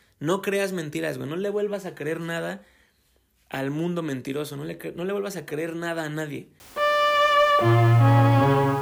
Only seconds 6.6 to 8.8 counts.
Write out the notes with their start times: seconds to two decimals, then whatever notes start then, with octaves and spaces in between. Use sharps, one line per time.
6.78 D5
7.61 A#2 F4
8.01 C#4
8.41 C#3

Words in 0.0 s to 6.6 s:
No creas mentiras, güey. No le vuelvas a creer nada al mundo mentiroso. No le, no le vuelvas a creer nada a nadie.